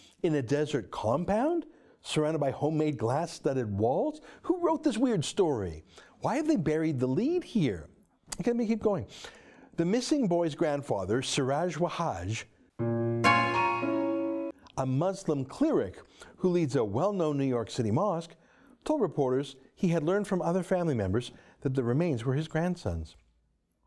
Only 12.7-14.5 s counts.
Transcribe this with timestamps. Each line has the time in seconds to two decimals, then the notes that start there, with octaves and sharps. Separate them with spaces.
12.79 A#2
13.24 F4 C#5 G#5
13.54 A#5 C#6 D#7
13.82 C#4 E4